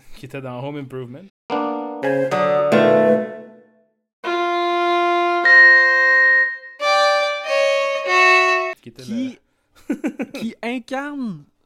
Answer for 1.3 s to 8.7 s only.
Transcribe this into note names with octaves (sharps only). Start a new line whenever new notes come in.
A#3 B3 D4
C#3 C5 G#5
D3 F#3 D#6
B2 D#3 A3 F4 B4
F4
C5 A#6
D5 G5
C#5 D#5
F#4 E5